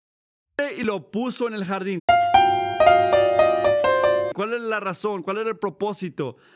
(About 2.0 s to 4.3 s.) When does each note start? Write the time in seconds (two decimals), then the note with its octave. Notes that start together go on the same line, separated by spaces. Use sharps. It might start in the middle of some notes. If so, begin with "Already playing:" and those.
2.09 F5
2.34 G5
2.80 D#5
2.86 F5
3.13 D5
3.39 D#5
3.64 D5
3.84 C5
4.04 D5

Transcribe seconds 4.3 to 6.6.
¿Cuál era la razón? ¿Cuál era el propósito?